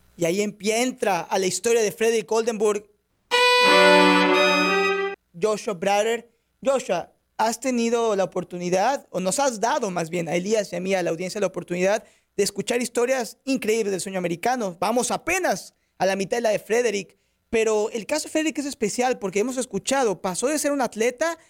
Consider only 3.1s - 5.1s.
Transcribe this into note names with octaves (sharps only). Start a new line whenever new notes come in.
B4
F#3 D4
D#6
G4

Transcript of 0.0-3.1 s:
Y ahí entra a la historia de Freddy Goldenburg,